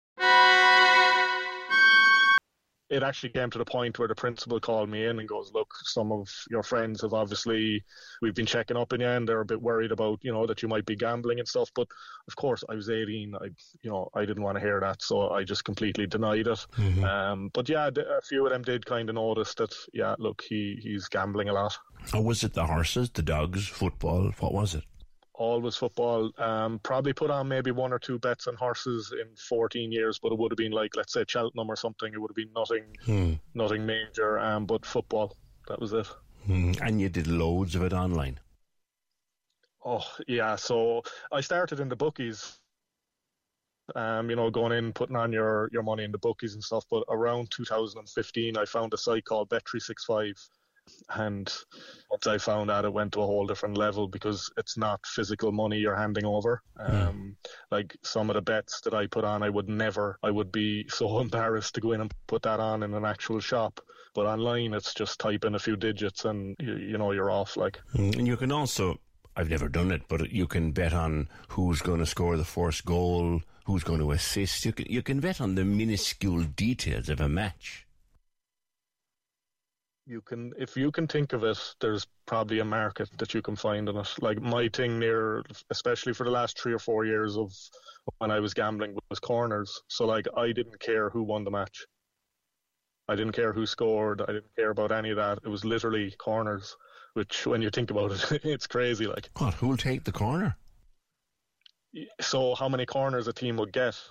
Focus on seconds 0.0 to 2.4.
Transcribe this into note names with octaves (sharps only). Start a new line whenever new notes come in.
F#4 C5 B5
C#6 G6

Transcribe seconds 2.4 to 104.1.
it actually came to the point where the principal called me in and goes, "Look, some of your friends have obviously we've been checking up on you, and they're a bit worried about you know that you might be gambling and stuff." But of course, I was 18. I you know I didn't want to hear that, so I just completely denied it. Mhm. Um, but yeah, a few of them did kind of notice that. Yeah, look, he he's gambling a lot. Or was it the horses, the dogs, football? What was it? Always football. Um, probably put on maybe one or two bets on horses in 14 years, but it would have been like let's say Cheltenham or something. It would have been nothing, Hmm. nothing major. Um, but football, that was it. Hmm. And you did loads of it online. Oh yeah, so I started in the bookies. Um, you know, going in, putting on your, your money in the bookies and stuff. But around 2015, I found a site called Bet365, and once I found out, it went to a whole different level because it's not physical money you're handing over. Um, like some of the bets that I put on, I would never, I would be so embarrassed to go in and put that on in an actual shop. But online, it's just type in a few digits and you, you know you're off. Like. Mm, And you can also, I've never done it, but you can bet on who's going to score the first goal, who's going to assist. You can, you can bet on the minuscule details of a match. You can if you can think of it there's probably a market that you can find in it like my thing near especially for the last three or four years of when i was gambling was corners so like i didn't care who won the match I didn't care who scored. I didn't care about any of that. It was literally corners, which when you think about it, it's crazy. Like, what? Who'll take the corner? So, how many corners a team would get?